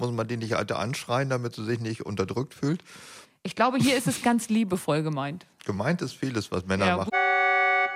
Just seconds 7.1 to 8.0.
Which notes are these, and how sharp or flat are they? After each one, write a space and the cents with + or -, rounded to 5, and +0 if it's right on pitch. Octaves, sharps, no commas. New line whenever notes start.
G4 -15 C#5 +15 F#5 +0